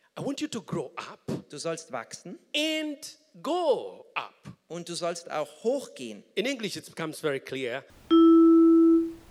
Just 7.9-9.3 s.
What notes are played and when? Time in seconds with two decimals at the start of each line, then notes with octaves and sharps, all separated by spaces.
8.11 E4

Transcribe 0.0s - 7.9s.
I want you to grow up Du sollst wachsen and go up. und du sollst auch hochgehen. In English, it becomes very clear.